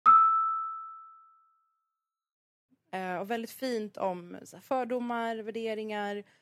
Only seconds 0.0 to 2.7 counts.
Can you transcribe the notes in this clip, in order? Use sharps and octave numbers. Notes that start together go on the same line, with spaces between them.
D#6 E6